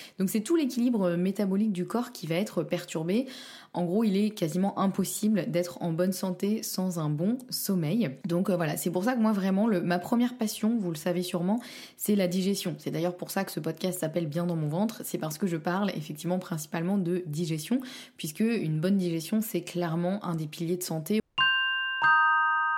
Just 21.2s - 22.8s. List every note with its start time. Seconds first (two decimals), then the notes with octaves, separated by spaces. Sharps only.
21.38 C6 G6 F7
22.02 A#5 D#6 G6